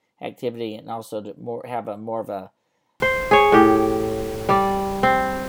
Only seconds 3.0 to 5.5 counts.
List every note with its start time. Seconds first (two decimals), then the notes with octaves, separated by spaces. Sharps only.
3.02 C5
3.31 G#4 C#5
3.52 A2 G4
4.49 G3 D5
5.03 C4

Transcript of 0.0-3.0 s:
activity and also to more have a more of a